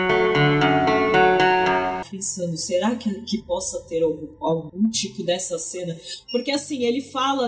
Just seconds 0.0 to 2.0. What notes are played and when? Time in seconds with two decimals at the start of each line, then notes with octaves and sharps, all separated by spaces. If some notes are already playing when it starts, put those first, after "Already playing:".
Already playing: F#3
0.09 A3
0.35 D3
0.61 F#2
0.87 A3
1.14 F#3
1.40 F#3
1.66 F#2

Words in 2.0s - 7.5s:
pensando, será que, que possa ter algum, algum tipo dessa cena? Porque assim, ele fala,